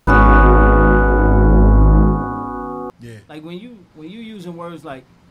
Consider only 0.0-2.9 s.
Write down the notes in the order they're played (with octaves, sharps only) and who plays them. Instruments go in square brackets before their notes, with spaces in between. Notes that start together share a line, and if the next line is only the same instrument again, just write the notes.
[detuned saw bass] G#1 [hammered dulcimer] B3 C#4 F#4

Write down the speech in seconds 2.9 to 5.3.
Yeah. Like when you when you using words like